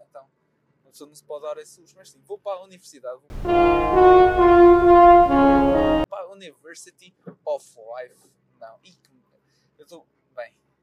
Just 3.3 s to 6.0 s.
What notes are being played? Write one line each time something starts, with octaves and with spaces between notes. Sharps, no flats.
G#2 D#3 F4
F#4
F4
F4
F2 C#3 C#4
D#4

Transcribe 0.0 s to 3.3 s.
Então, uma pessoa não se pode dar esse luxo, mas sim, vou para a universidade, vou